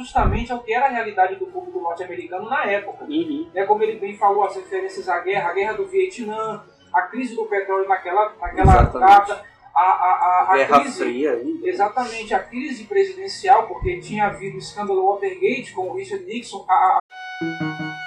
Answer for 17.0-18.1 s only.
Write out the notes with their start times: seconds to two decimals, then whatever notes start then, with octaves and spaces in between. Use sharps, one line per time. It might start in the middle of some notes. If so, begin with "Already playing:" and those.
17.13 F#5
17.41 E3
17.60 D#3
17.79 D#3